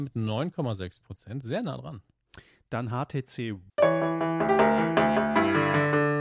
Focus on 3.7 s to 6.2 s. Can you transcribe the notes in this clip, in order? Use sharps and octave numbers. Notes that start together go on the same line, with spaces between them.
D5
E3 C#5
E3
E3
D2
G4
D2 A#4
E3
D2
D2
G2 E4
D3
D3
D3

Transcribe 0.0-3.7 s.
mit 9,6%. Sehr nah dran. Dann HTC